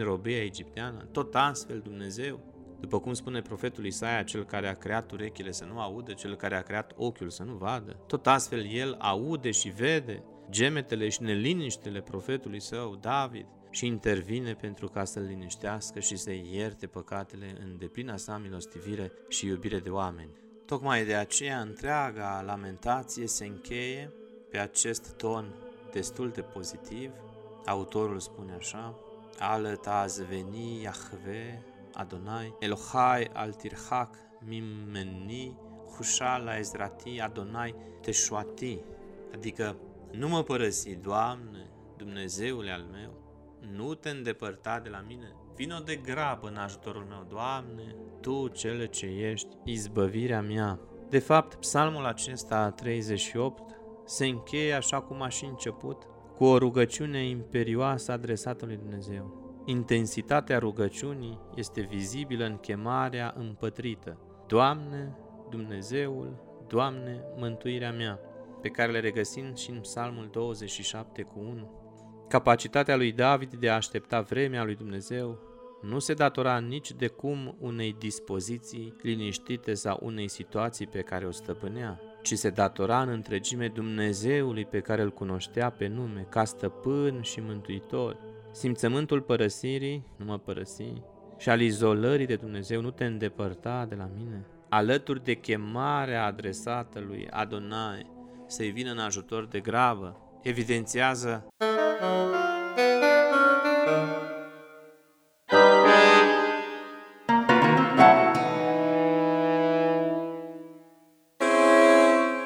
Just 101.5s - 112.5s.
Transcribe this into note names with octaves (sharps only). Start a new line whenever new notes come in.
A3
D#4
F#3
F4
B3
D4
C#4
D4
D#3
G3 D#4 B4 A#5 G6 B6
G#3 D4 G6
A#3
A#3 F4 F#4 B4
D#3 A#3
C4
F#3 A3 E4 G4 F#5 A5
E3 D#4
C4 C#4 E4 G#4